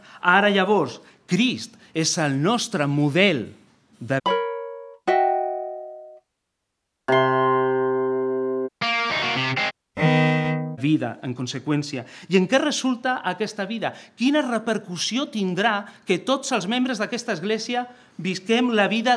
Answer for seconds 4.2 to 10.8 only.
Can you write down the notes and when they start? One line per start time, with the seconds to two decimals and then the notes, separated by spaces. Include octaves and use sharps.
4.26 A#4 C#5 B5
5.07 F#4 D#5 E5 G5
7.08 C3 C6
8.82 A#3
9.10 D2 D#4
9.22 A#3 F#4
9.36 C3
9.57 G#3 C4
9.97 D#3 B3